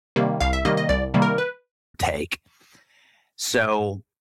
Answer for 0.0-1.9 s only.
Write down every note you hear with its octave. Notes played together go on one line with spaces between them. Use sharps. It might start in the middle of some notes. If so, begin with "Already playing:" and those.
C3 D#3 G3 A#3
C2 F5
E5
C3 D#3 G3 A#3 D#5
D#5
C2 D5
C3 D#3 G3 A#3
A#4
B4